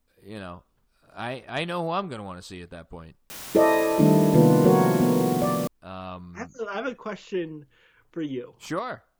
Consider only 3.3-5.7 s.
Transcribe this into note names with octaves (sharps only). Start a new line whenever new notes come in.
E4 A4 C5 D5 D#5
D#3 G3 A3 D4 E4 A4
C3 D#3 A#3 B3 F4 B4
F3 A3 F#4 A#4 C#5
B3
D5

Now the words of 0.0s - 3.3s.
you know, I I know who I'm going to want to see at that point.